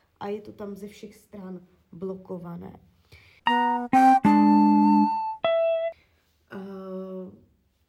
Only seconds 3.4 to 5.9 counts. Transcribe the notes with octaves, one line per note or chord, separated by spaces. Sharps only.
B3 A#5
C4 G5
G#3 D4 A5
E5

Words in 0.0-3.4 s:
a je to tam ze všech stran blokované.